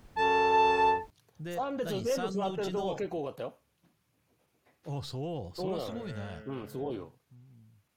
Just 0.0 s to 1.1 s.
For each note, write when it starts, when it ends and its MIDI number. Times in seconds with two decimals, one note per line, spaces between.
0.17 0.99 42
0.17 0.99 69
0.17 0.99 81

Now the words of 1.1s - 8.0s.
で3列何？全部三座ってるとこのうちの？結構多かったよ。あそう。それはすごいね。うんすごいよ。